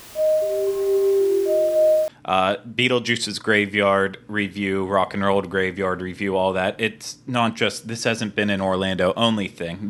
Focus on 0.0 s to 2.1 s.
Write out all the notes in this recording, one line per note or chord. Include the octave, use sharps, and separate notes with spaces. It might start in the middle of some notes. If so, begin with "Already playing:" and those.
D#5
G4
G4
G4
F4
D#5
D#5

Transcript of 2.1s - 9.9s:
uh, Beetlejuice's Graveyard Revue, Rock and Roll Graveyard Revue, all that, it's not just, this hasn't been an Orlando only thing.